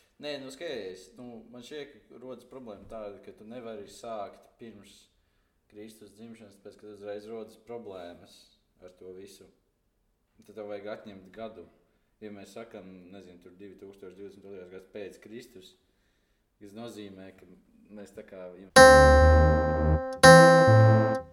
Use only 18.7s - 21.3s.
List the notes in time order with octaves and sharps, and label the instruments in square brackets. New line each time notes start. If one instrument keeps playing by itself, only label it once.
[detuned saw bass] D2 [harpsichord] C4
[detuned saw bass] D#2
[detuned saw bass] E3 [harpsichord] C4
[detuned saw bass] A2